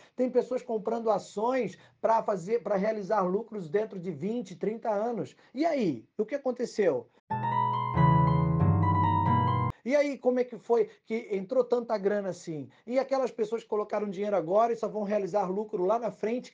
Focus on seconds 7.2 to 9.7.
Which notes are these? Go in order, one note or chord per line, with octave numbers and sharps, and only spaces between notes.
B2 G#3 A5
A#5
B5
C6
E2 C#3 E3 G#3 B5
C6
G2 D#3 F#3 A#3
B5
B5
A#5
B2 G3 A#3 B5
C6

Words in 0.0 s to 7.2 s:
Tem pessoas comprando ações para fazer, para realizar lucros dentro de 20, 30 anos. E aí, o que aconteceu?